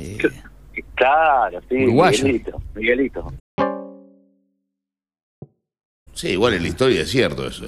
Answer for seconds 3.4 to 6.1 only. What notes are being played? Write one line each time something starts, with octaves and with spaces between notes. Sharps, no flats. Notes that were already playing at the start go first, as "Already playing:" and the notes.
G3 C#4 C5 D5